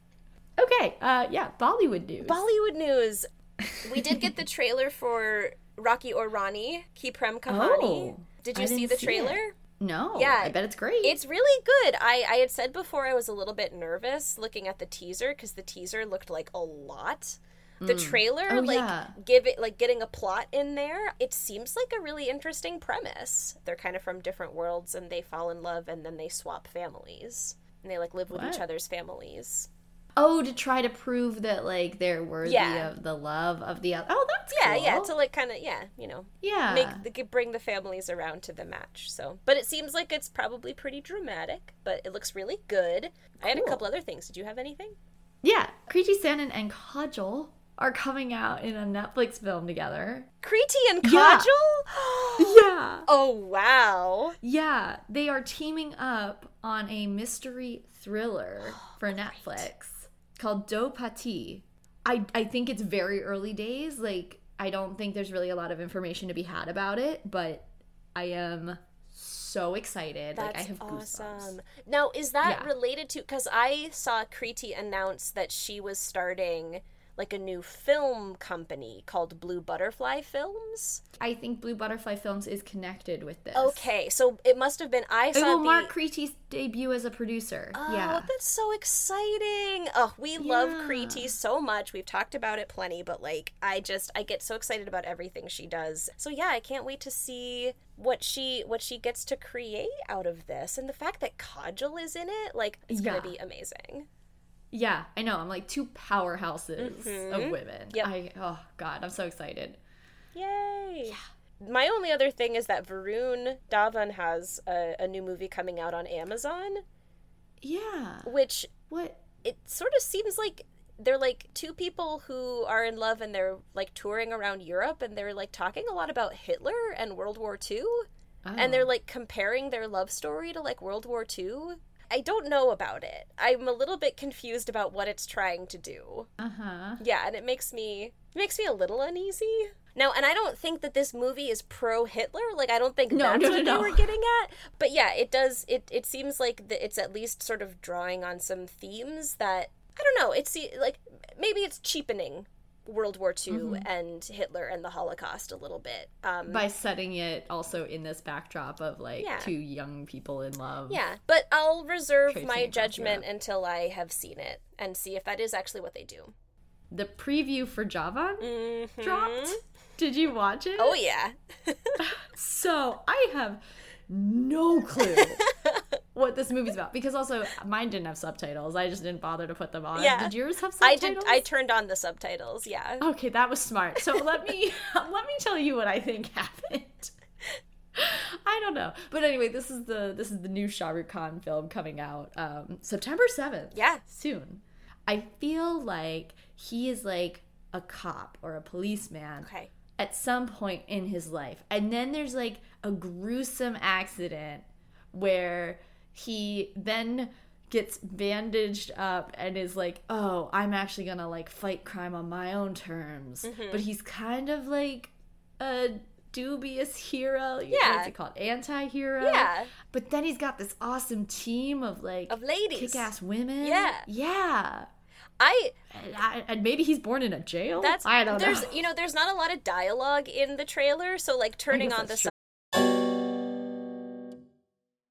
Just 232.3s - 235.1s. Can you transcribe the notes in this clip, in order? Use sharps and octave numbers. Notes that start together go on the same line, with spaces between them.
B2 G3 F#4 C#5 A5